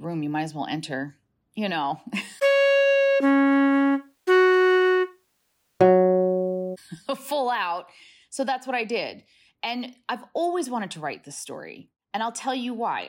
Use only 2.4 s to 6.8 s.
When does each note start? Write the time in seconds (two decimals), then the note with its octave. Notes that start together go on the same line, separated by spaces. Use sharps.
2.41 C#5
3.21 C#4
4.27 F#4
5.81 F#3